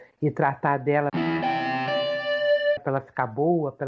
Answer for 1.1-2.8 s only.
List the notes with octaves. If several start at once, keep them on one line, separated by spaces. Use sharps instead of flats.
E2 E4
C3 G5
D5